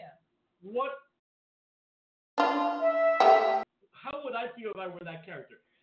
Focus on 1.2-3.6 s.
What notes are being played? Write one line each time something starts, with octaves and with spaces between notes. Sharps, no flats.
D4 F4
E5
A3 G4 G5